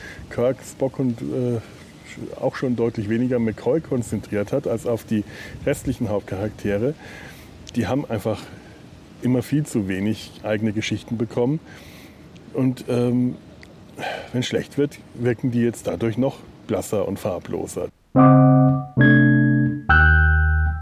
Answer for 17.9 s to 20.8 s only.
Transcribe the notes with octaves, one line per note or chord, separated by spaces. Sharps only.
C#3 C4 D#5 F#5 D6
C3 A3 D4 G#6
D#2 G5 E6 F#6 G6